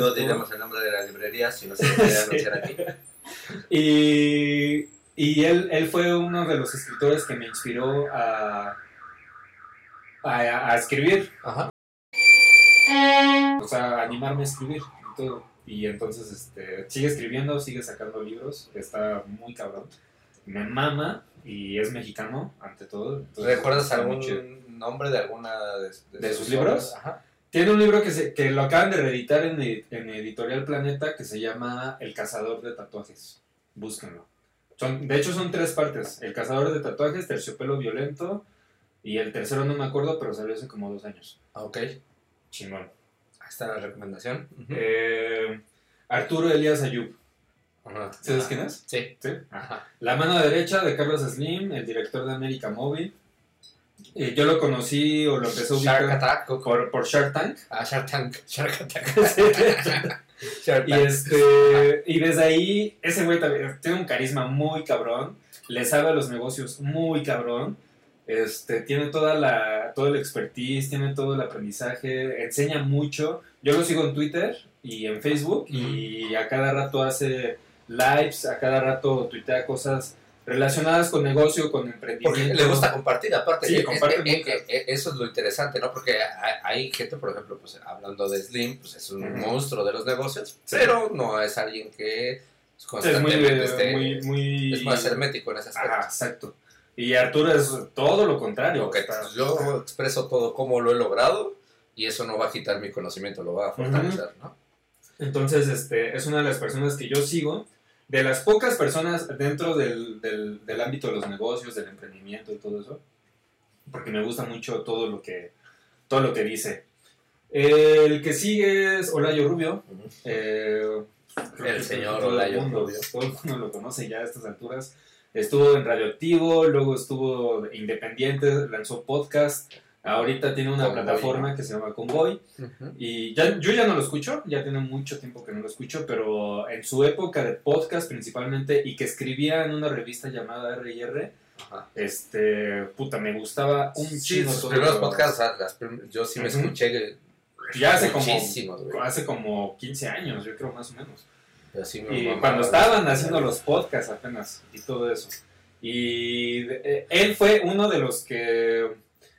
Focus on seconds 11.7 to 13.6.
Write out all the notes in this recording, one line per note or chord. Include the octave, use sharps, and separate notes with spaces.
D7
C#4